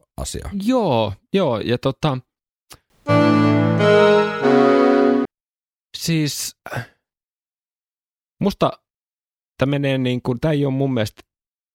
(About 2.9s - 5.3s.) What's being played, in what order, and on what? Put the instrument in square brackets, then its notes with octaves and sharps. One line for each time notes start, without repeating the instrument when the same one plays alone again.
[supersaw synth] A2 E3 [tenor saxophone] D4
[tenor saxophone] G#3 [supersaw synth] G#4 A#4 E6
[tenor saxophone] C#3 [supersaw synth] B3 F#4